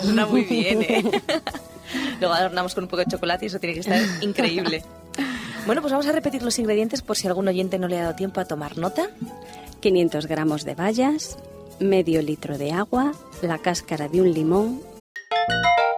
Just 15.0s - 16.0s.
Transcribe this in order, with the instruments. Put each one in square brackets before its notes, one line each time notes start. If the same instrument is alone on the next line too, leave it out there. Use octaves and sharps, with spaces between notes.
[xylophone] A#6
[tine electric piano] A4 A6 [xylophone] F5
[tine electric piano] A#1 F#6 A#6
[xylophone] F5 B5 E6 [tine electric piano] A#6
[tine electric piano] A#4 [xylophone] D#5 G5